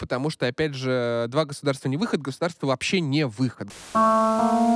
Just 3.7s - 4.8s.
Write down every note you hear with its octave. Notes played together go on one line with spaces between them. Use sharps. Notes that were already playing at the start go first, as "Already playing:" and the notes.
A3
A#3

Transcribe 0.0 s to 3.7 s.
Потому что, опять же, два государства не выход, государство вообще не выход.